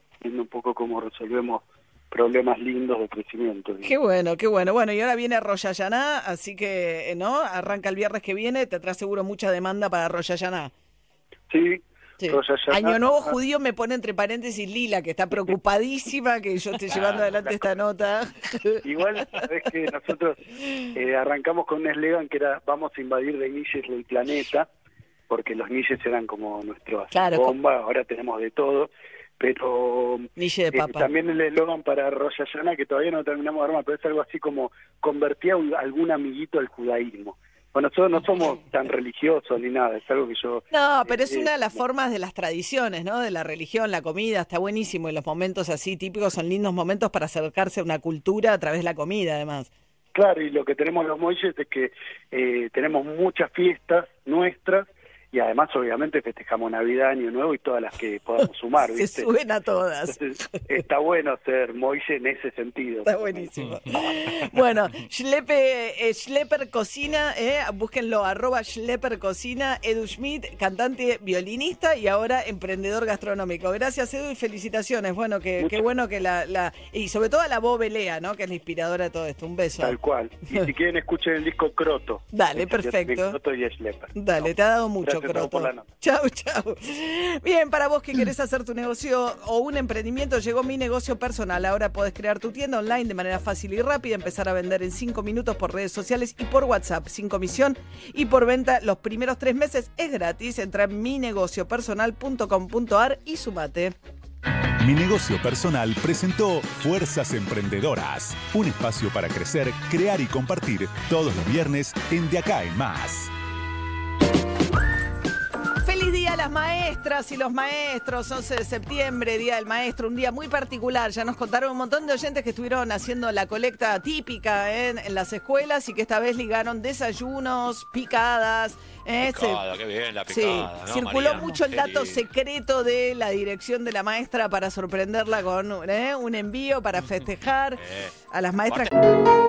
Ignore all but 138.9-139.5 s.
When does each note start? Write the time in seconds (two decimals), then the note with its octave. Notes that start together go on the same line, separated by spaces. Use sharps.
138.91 C#3 F#3 A#3 E5
139.03 G#4
139.14 G#4
139.25 A#4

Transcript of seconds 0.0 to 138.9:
viendo un poco cómo resolvemos problemas lindos de crecimiento. Qué bueno, qué bueno. Bueno, y ahora viene Hashanah, así que, eh, ¿no? Arranca el viernes que viene, te trae seguro mucha demanda para Hashanah. Sí, Sí. Año Nuevo Judío me pone entre paréntesis Lila, que está preocupadísima que yo esté llevando adelante esta nota. Igual, sabes que nosotros eh, arrancamos con un eslogan que era vamos a invadir de niches el planeta, porque los niches eran como nuestro Claro, bomba, ahora tenemos de todo, pero de eh, papa. también el eslogan para Rosh Hashanah, que todavía no terminamos de armar, pero es algo así como convertía a algún amiguito al judaísmo. Bueno, nosotros no somos tan religiosos ni nada, es algo que yo... No, pero es eh, una de las formas de las tradiciones, ¿no? De la religión, la comida, está buenísimo. Y los momentos así típicos son lindos momentos para acercarse a una cultura a través de la comida, además. Claro, y lo que tenemos los Moilles es que eh, tenemos muchas fiestas nuestras y además obviamente festejamos Navidad, Año Nuevo y todas las que podamos sumar, Se ¿viste? suben a todas. Entonces, está bueno ser Moille en ese sentido. Está buenísimo. Bueno, Schlepe, eh, Schlepper Cocina, eh, búsquenlo, arroba Schlepper Cocina, Edu Schmidt, cantante, violinista y ahora emprendedor gastronómico. Gracias, Edu, y felicitaciones. Bueno, que, qué bueno que la, la- Y sobre todo a la Bo Belea, ¿no? Que es la inspiradora de todo esto. Un beso. Tal cual. Y si quieren escuchen el disco Croto. Dale, perfecto. Croto y Schlepper. Dale, te ha dado mucho, Croto. Chau, chau. Bien, para vos que querés hacer tu negocio o un emprendimiento, llegó mi negocio personal. Ahora podés crear tu tienda online de manera fácil y rápida, empezar a vender en 5 minutos por redes sociales y por WhatsApp, sin comisión y por venta. Los primeros tres meses es gratis. Entra en minegociopersonal.com.ar y sumate. Mi negocio personal presentó Fuerzas Emprendedoras, un espacio para crecer, crear y compartir todos los viernes en De Acá en Más. Las maestras y los maestros, 11 de septiembre, Día del Maestro, un día muy particular. Ya nos contaron un montón de oyentes que estuvieron haciendo la colecta típica ¿eh? en, en las escuelas y que esta vez ligaron desayunos, picadas. ¿eh? Se- qué bien la Sí, picada. ¿no, circuló María? mucho el dato secreto de la dirección de la maestra para sorprenderla con ¿eh? un envío para festejar Eh. a las Parte maestras.